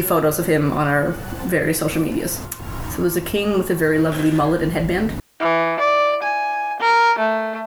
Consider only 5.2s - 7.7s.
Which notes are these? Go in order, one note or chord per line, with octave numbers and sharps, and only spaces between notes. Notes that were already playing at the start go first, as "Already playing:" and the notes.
E3
D5
G#5
A#4
A3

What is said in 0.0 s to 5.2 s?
photos of him on our various social medias. So there's a king with a very lovely mullet and headband